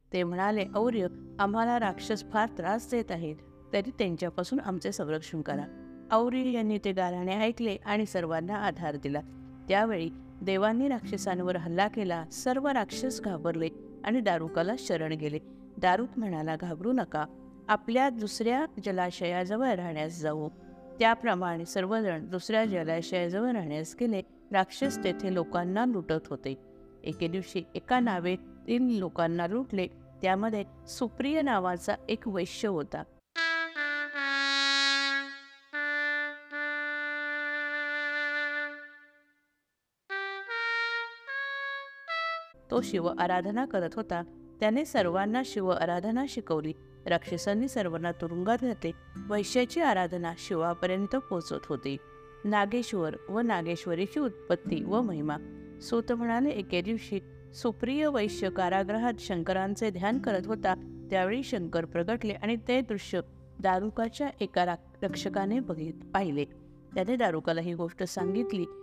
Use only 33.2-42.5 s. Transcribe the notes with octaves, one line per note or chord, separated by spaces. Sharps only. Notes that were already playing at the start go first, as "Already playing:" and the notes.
E4
D4
C#4
D4
D4
G4
A#4
C#5
E5